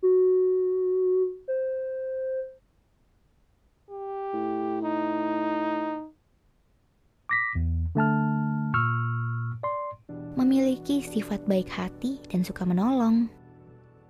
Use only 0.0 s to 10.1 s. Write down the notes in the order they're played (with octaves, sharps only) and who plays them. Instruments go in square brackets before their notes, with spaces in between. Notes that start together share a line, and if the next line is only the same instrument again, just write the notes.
[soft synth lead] F#4
C5
[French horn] G4
[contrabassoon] A2
[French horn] D#4
[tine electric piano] D6 A#6 B6
E2
D3 A3 A5 F6
A#2 C#6 E6 F6
D5 C6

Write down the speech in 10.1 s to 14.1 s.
memiliki sifat baik hati dan suka menolong.